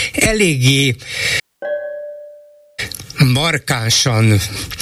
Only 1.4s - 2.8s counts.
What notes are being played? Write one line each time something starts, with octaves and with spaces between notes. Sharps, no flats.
C#5 D5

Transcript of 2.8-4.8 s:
markánsan